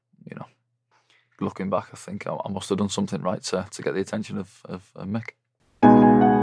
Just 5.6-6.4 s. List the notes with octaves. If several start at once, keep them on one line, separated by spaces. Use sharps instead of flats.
C#2 B2 G#3 B3 D#4 G#5
G#5
F#5